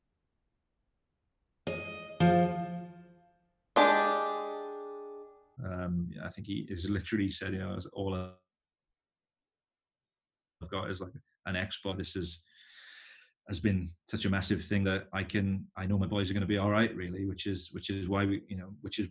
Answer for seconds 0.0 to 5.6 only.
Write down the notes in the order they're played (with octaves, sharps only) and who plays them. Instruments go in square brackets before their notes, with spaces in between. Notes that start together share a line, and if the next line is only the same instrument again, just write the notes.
[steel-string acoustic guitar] D#5
F3
[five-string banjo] G#3 D4 G4